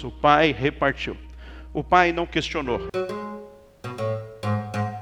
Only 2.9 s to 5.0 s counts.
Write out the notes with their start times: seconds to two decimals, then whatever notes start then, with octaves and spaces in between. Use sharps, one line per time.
2.94 F#3
3.09 G#3
3.84 B2
3.98 A2
4.43 G#2
4.74 G#2